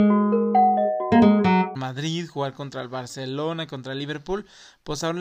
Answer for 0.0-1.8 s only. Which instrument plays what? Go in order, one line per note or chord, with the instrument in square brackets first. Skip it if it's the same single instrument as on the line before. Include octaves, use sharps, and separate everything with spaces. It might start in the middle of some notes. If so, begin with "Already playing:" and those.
Already playing: [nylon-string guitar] G#3
[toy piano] F#4
A#4
F#5
D#5
F#4
[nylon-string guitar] A#3
[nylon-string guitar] G#3 [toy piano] A#5
[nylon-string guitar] F#3 [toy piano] G#4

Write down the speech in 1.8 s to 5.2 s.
Madrid, jugar contra el Barcelona, contra el Liverpool. Pues ahora